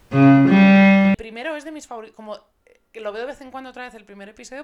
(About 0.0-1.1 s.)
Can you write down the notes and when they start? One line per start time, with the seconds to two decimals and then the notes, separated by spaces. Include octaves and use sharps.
0.12 C#3
0.49 G3